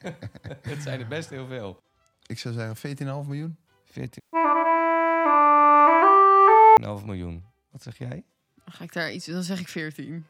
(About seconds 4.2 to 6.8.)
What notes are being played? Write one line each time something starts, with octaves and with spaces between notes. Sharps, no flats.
E4
D4
E4
E4
D4
E4
G4
A4